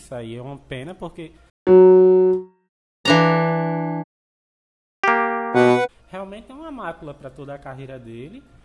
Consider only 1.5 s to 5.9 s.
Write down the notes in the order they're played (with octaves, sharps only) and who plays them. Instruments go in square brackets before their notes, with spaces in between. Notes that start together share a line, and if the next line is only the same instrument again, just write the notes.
[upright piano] F#3
[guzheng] E3 D4 A#5
[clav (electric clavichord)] A#3 G4
[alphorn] B2 [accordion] B4 F#5